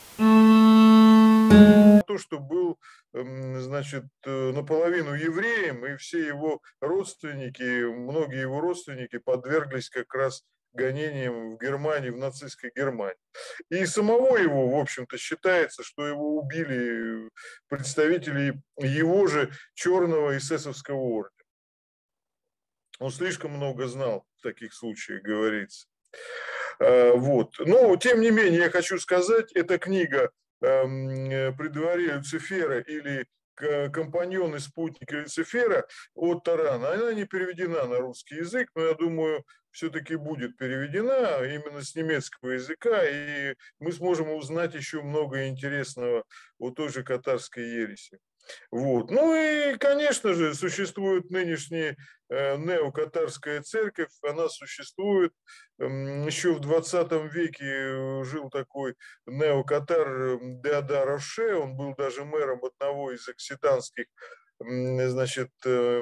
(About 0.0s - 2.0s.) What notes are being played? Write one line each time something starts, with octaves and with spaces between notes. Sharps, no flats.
A3
G#3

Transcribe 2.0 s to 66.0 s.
то, что был, значит, наполовину евреем, и все его родственники, многие его родственники подверглись как раз гонениям в Германии, в нацистской Германии. И самого его, в общем-то, считается, что его убили представители его же черного эсэсовского ордена. Он слишком много знал в таких случаях, говорится. А, вот. Но, тем не менее, я хочу сказать, эта книга эм, «При дворе Люцифера» или компаньоны спутника Люцифера от Тарана, она не переведена на русский язык, но я думаю, все-таки будет переведена именно с немецкого языка, и мы сможем узнать еще много интересного о той же катарской ереси. Вот. Ну и, конечно же, существует нынешняя э, неокатарская церковь, она существует. Еще в 20 веке э, жил такой неокатар Деодар Роше, он был даже мэром одного из окситанских значит, э,